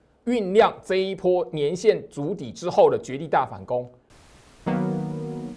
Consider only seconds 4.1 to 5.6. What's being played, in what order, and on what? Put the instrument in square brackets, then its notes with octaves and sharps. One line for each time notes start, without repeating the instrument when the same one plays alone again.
[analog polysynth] D#3 F#3 A#3 B3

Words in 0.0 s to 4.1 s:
酝酿这一波年线足底之后的绝地大反攻，